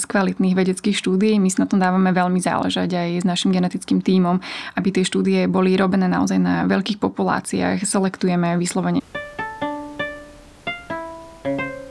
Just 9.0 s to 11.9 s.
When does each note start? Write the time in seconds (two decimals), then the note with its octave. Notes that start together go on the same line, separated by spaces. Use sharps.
9.15 D5
9.39 A4
9.61 D4
9.99 D5
10.67 F5
10.90 E4
11.45 C#3
11.58 C5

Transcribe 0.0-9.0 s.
kvalitných vedeckých štúdií. My si na tom dávame veľmi záležať aj s našim genetickým tímom, aby tie štúdie boli robené naozaj na veľkých populáciách. Selektujeme vyslovene